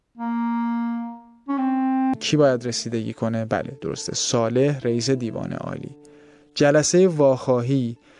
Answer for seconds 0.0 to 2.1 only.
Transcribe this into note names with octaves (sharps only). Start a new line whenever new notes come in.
A#3
C#4
C4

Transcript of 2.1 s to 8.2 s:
کی باید رسیدگی کنه؟ بله درسته. صالح رئیس دیوان عالی. جلسه واخواهی